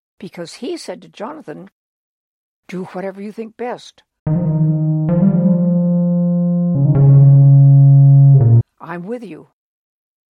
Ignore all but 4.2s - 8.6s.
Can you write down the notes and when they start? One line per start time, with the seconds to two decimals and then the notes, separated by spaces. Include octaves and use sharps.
4.27 D#3
4.35 F3
4.45 D#3
5.09 F3
5.22 G3
5.36 F3
6.75 C#3
6.85 D#3
6.95 C#3
8.34 C3
8.40 A#2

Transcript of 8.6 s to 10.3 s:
I'm with you.